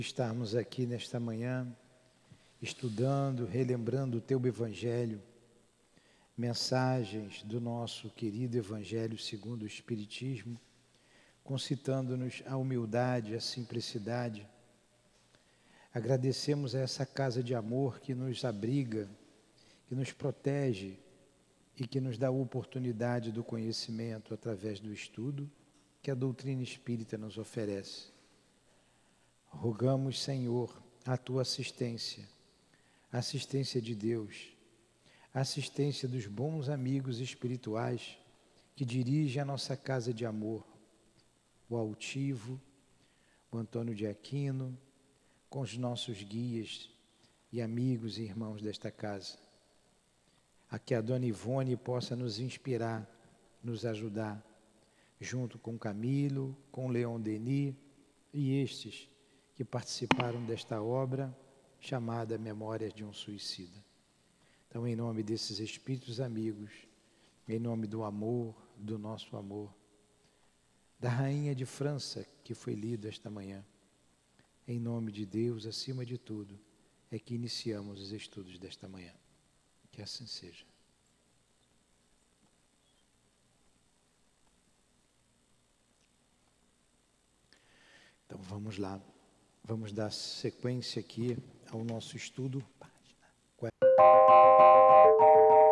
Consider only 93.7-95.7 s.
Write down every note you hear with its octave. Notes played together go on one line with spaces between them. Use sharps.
C5
D#5 G5 C6
C5
D#5 G5 C6
C5
D#5 G5 C6
C5
D#5 G5 C6
A4
D#5 G5 A#5
A4
D#5 G5 A#5